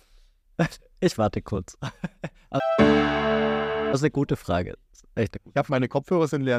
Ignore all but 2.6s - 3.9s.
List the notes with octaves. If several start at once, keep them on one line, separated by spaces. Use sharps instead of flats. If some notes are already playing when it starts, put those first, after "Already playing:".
Already playing: E5 G5
D2 D3 A3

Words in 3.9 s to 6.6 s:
es ist eine gute Frage. Echt eine gute. Ich habe meine Kopfhörer sind leer,